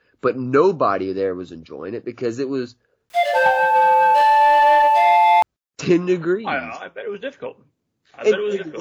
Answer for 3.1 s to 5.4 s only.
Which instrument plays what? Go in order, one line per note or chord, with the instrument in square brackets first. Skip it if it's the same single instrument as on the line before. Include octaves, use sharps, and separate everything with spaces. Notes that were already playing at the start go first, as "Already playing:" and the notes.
[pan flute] F5
D5
[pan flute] C5 [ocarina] A5
[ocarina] G5
A5
[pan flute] C5
D5
F5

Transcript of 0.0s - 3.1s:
but nobody there was enjoying it because it was